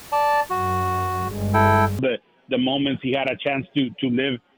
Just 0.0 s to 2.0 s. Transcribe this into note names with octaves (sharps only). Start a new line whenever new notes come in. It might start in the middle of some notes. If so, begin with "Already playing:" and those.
D5 A5
F#2 F#4
G1 G2 G#3
E4 A4 G5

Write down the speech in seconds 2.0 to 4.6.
the the moments he had a chance to to live